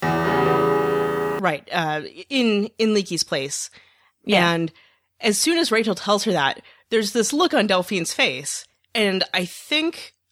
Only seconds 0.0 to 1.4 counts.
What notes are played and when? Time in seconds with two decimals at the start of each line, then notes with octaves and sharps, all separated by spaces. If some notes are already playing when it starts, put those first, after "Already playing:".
0.02 E2
0.24 C#3 G3 B3
0.46 E2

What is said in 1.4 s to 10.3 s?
Right, uh, in in Leekie's place, yeah. and as soon as Rachel tells her that, there's this look on Delphine's face, and I think